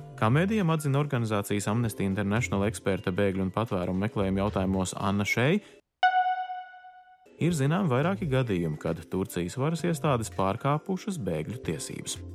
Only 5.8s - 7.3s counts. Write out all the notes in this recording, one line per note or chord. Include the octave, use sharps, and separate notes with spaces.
F#5